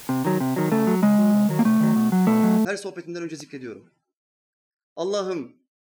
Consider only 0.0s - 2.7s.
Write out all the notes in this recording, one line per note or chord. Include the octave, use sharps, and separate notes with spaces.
C3
D#3 F#3
C3
D#3 F#3
C#3 A3
F#3
C#3 G#3
F#3
C3
D#3 F#3
A#3
C3 A3
D#3 F#3
B2
F#3
B2 A3
F#3